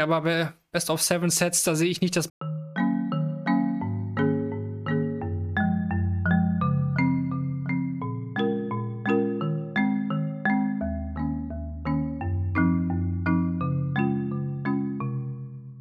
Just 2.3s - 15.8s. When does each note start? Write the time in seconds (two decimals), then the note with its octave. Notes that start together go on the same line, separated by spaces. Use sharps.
2.41 D#3
2.76 F#3 A#3 C#4
3.12 D#3
3.46 F#3 A#3 C#4
3.81 G#2
4.17 D#3 A#3 C#4 G#4
4.52 G#2
4.86 D#3 A#3 C#4 G#4
5.22 F#2
5.57 F3 G#3
5.91 F#2
6.26 F3 G#3
6.61 C#3
6.96 F3 C4
7.32 C#3
7.66 F3 C4
8.02 A#2
8.36 G#3 C#4 F4 A#4
8.71 A#2
9.06 G#3 C#4 F4 A#4
9.41 D#3
9.76 G#3 C4
10.11 D#3
10.45 G#3 C4
10.81 D#2
11.16 D#3 A#3 C#4
11.51 D#2
11.85 D#3 A#3 C#4
12.21 F#2
12.55 F3 C4 D#4
12.91 F#2
13.26 F3 C4 D#4
13.61 C#3
13.96 G#3 C#4 F4
14.31 C#3
14.65 G#3 C#4 F4
15.00 C3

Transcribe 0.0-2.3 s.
aber bei Best of Seven Sets, da sehe ich nicht, dass